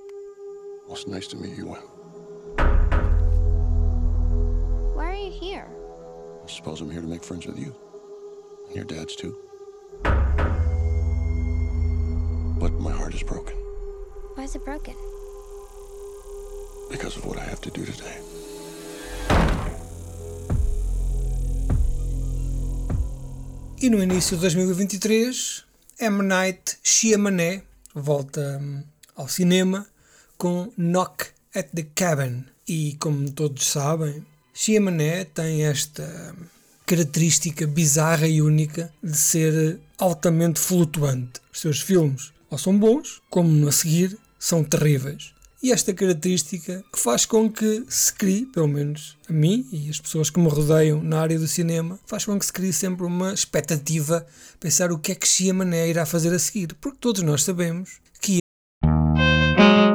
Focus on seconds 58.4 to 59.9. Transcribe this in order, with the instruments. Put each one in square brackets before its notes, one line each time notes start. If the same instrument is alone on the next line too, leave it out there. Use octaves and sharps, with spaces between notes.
[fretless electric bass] D#2
[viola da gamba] C5
F#3 G#3